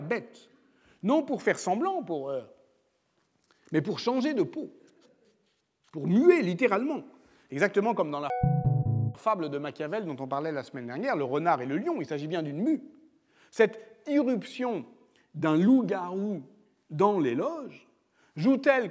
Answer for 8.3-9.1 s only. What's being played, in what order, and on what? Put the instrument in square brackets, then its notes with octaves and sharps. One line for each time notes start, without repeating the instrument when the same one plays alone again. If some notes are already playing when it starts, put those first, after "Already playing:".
Already playing: [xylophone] B4 F#5
[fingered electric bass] C#3 E3
B2 D3
A2 C#3